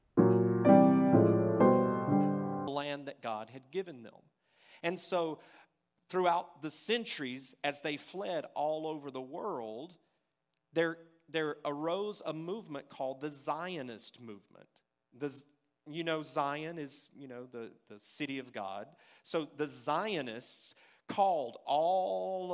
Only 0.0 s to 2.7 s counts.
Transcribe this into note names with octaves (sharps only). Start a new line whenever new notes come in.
A#2 F#3
C3 E3 G3 D5
A2 F3 G#3
B2 G3 C5
D3 G3